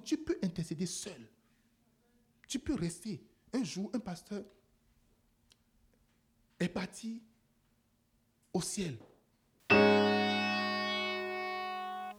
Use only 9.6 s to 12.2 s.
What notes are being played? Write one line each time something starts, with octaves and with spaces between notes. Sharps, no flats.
G#2 G#3 C#4 F#4 E7